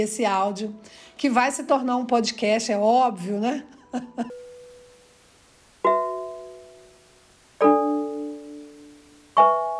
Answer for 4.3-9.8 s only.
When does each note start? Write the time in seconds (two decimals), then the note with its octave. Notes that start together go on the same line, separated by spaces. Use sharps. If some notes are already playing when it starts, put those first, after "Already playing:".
Already playing: B4
5.84 F#4 B4 E5
7.61 D4 A4 D5
9.37 B4 E5 G#5 C#6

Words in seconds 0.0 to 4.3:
esse áudio, que vai se tornar um podcast, é óbvio, né?